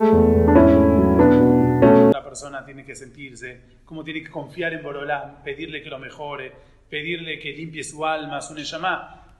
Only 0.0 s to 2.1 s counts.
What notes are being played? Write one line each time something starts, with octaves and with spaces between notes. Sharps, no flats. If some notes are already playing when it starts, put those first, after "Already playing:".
Already playing: G#3 A3
E2
E2
D4
G#2 C#4 E4
A3
F#3
B2 B3 D4
B2
B2
B2 A3 C#4